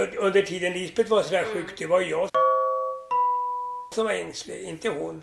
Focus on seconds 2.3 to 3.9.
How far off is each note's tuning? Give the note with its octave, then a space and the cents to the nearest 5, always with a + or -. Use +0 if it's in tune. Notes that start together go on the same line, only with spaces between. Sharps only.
C5 +0 D#5 +40 C#6 +35
B4 +0 B5 +0